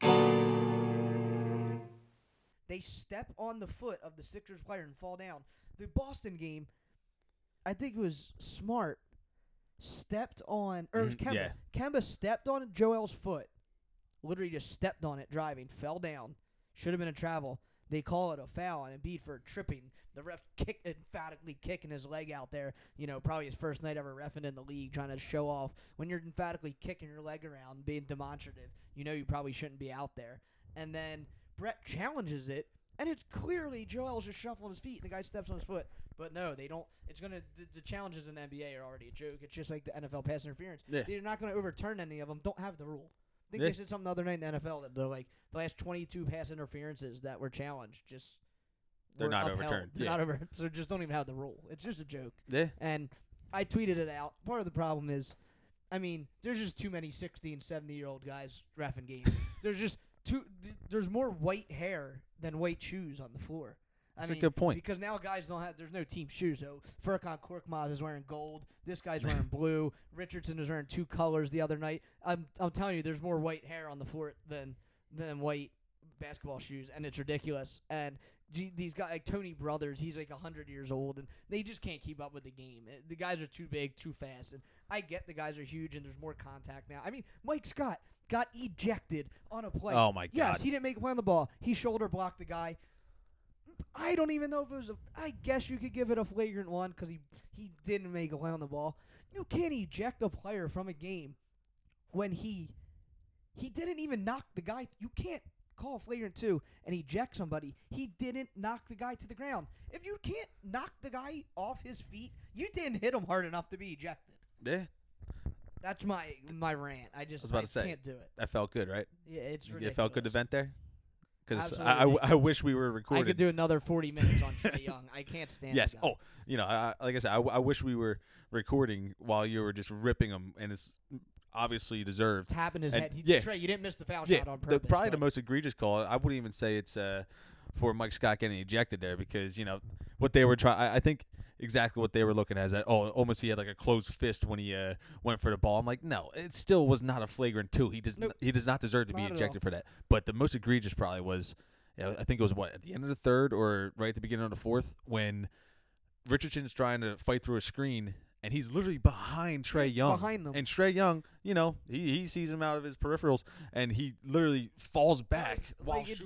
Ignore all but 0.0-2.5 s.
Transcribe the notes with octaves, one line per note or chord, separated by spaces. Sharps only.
A#2 D3 F#3 B3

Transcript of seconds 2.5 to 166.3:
they step on the foot of the Sixers player and fall down. The Boston game, I think it was smart. Stepped on, or Mhm, Kemba. yeah. Kemba stepped on Joel's foot. Literally just stepped on it driving, fell down. Should have been a travel. They call it a foul and Embiid for tripping. The ref kick emphatically kicking his leg out there. You know, probably his first night ever refing in the league, trying to show off. When you're emphatically kicking your leg around, being demonstrative, you know you probably shouldn't be out there. And then Brett challenges it, and it's clearly Joel's just shuffling his feet. And the guy steps on his foot, but no, they don't. It's gonna. The, the challenges in the NBA are already a joke. It's just like the NFL pass interference. Yeah. They're not gonna overturn any of them. Don't have the rule. I think Yeah. they said something the other night in the NFL that the like the last 22 pass interferences that were challenged just They're not upheld. overturned. They're Yeah. not over. So just don't even have the rule. It's just a joke. Yeah. And I tweeted it out. Part of the problem is, I mean, there's just too many 60 and 70 year old guys refing games. there's just too. th- There's more white hair than white shoes on the floor. I That's a good point. Because now guys don't have. There's no team shoes. So Furkan Korkmaz is wearing gold. This guy's wearing blue. Richardson is wearing two colors the other night. I'm I'm telling you, there's more white hair on the fort than than white basketball shoes, and it's ridiculous. And these guys, like Tony Brothers, he's like hundred years old, and they just can't keep up with the game. Uh, The guys are too big, too fast, and I get the guys are huge, and there's more contact now. I mean, Mike Scott got ejected on a play. Oh, my god! Yes, he didn't make a play on the ball. He shoulder blocked the guy. I don't even know if it was a. I guess you could give it a flagrant one because he he didn't make a play on the ball. You can't eject a player from a game when he he didn't even knock the guy. You can't call a flagrant two and eject somebody. He didn't knock the guy to the ground. If you can't knock the guy off his feet, you didn't hit him hard enough to be ejected. Yeah, That's my my rant. I just I was about I to say. can't do it. that felt good, right? Yeah, it's It felt good to vent there. Because I, I, I wish we were recording. I could do another forty minutes on Trae Young. I can't stand. Yes. Oh, you know, I, like I said, I, I wish we were recording while you were just ripping him, and it's obviously deserved. tapping his And- head. He, yeah. Trey, you didn't miss the foul Yeah, shot on the, purpose. probably the most egregious call. I wouldn't even say it's uh, for Mike Scott getting ejected there because you know what they were trying. I think exactly what they were looking at is that oh, almost he had like a closed fist when he uh, went for the ball. I'm like, no, it still was not a flagrant two. He does Nope. he does not deserve to be Not ejected for that. But the most egregious probably was, you know, I think it was what at the end of the third or right at the beginning of the fourth when Richardson's trying to fight through a screen. And he's literally behind Trae Young. behind them. And Trae Young, you know, he, he sees him out of his peripherals and he literally falls back while like it's shooting.